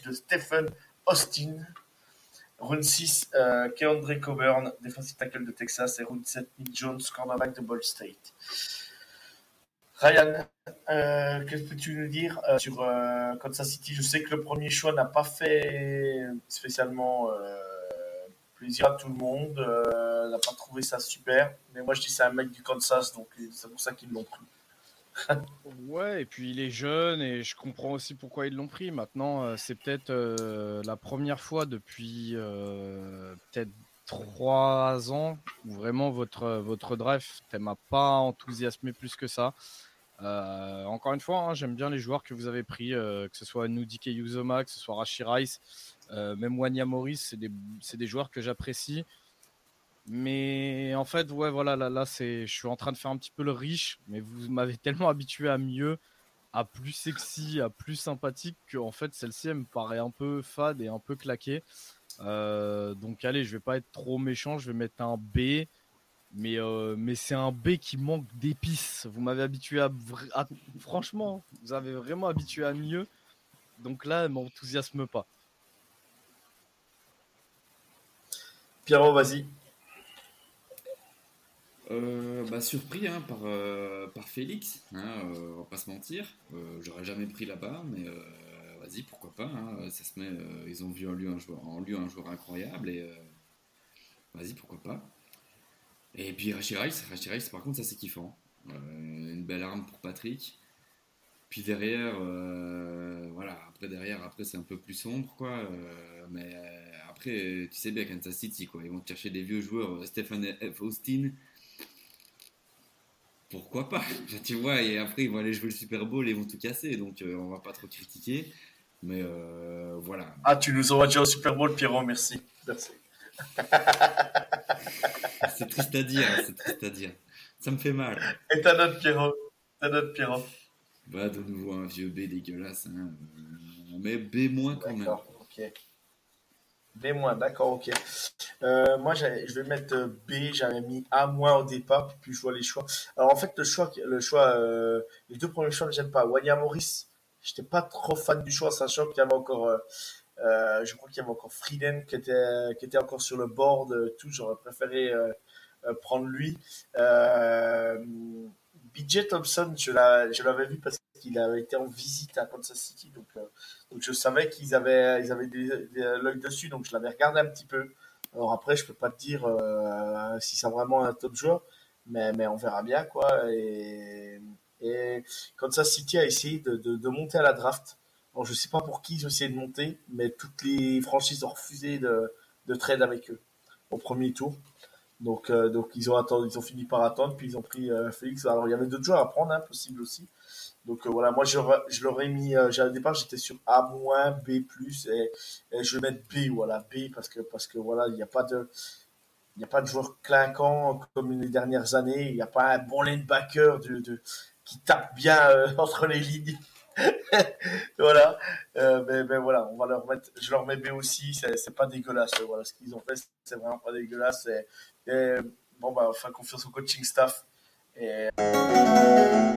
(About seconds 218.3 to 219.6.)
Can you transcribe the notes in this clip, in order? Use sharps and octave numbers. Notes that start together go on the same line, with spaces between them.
G#2
C#4 C#5
B2
B3 B4
A3
B3 B4
B2
G#3
A2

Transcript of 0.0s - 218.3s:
de Stephen Austin. Round 6, euh, Keandre Coburn, defensive tackle de Texas. Et round 7, Nick Jones, cornerback de Ball State. Ryan, euh, qu'est-ce que tu nous dire euh, sur euh, Kansas City? Je sais que le premier choix n'a pas fait spécialement euh, plaisir à tout le monde. n'a pas trouvé ça super. Mais moi, je dis c'est un mec du Kansas, donc c'est pour ça qu'ils l'ont pris. ouais, et puis il est jeune et je comprends aussi pourquoi ils l'ont pris. Maintenant, euh, c'est peut-être euh, la première fois depuis euh, peut-être trois ans où vraiment votre votre draft m'a pas enthousiasmé plus que ça. encore une fois, hein, j'aime bien les joueurs que vous avez pris, que ce soit Nudike Yuzoma, que ce soit Rashi Rice, même Wanya Morris, c'est des, des joueurs que j'apprécie. Mais en fait, ouais, voilà, là, là, je suis en train de faire un petit peu le riche, mais vous m'avez tellement habitué à mieux, à plus sexy, à plus sympathique, que en fait, celle-ci, elle me paraît un peu fade et un peu claquée. Euh, donc, allez, je vais pas être trop méchant, je vais mettre un B, mais euh, mais c'est un B qui manque d'épices. Vous m'avez habitué à, franchement, vous avez vraiment habitué à mieux. Donc là, elle m'enthousiasme pas. Pierrot, vas-y. Euh, bah, surpris hein, par, euh, par Félix, hein, euh, on va pas se mentir. J'aurais jamais pris là-bas, mais vas-y, pourquoi pas. Hein, ils ont vu en lui un joueur, un joueur incroyable et vas-y, pourquoi pas. Et puis Rachirais, Rice, par contre, ça c'est kiffant. une belle arme pour Patrick. Puis derrière, voilà, après derrière, après c'est un peu plus sombre, quoi. mais après, tu sais bien Kansas City, quoi. Ils vont chercher des vieux joueurs, Stephen F. Austin pourquoi pas? Tu vois, et après ils vont aller jouer le Super Bowl et ils vont tout casser, donc euh, on va pas trop critiquer. Mais euh, voilà. Ah, tu nous envoies déjà au Super Bowl, Pierrot, merci. Merci. c'est triste à dire, c'est triste à dire. Ça me fait mal. Et ta note, Pierrot? Ta note, Pierrot? Bah, de nouveau un vieux B dégueulasse. Hein. Mais B- quand même. ok. B-, d'accord, ok. Euh, moi, je vais mettre euh, B. J'avais mis A- au départ, puis je vois les choix. Alors en fait, le choix, le choix, euh, les deux premiers choix, j'aime pas. Wanya Morris, j'étais pas trop fan du choix, sachant qu'il y avait encore, euh, je crois qu'il y avait encore Frieden qui était, qui était encore sur le board. tout, j'aurais préféré prendre lui. BJ Thompson, je l'avais vu parce qu'il avait été en visite à Kansas City, donc, euh, je savais qu'ils avaient, ils avaient l'œil dessus, donc je l'avais regardé un petit peu. Alors après, je peux pas te dire euh, si c'est vraiment un top joueur, mais, on verra bien quoi. Et, Kansas City a essayé de monter à la draft. Alors je sais pas pour qui ils ont essayé de monter, mais toutes les franchises ont refusé de, de trade avec eux au premier tour. Donc, euh, donc ils ont attendu, ils ont fini par attendre, puis ils ont pris euh, Félix. Alors il y avait d'autres joueurs à prendre, hein, possible aussi. Donc euh, voilà, moi je, l'aurais mis. au départ j'étais sur A B et, et je vais mettre B, voilà B parce que parce que voilà il n'y a pas de n'y a pas de joueur clinquant comme les dernières années. Il n'y a pas un bon linebacker de, de, qui tape bien euh, entre les lignes. voilà. Euh, mais, mais, voilà, on va leur mettre, je leur mets B aussi. C'est pas dégueulasse. Voilà, ce qu'ils ont fait, c'est vraiment pas dégueulasse. Et, bon, bah, enfin, confiance au coaching staff. Et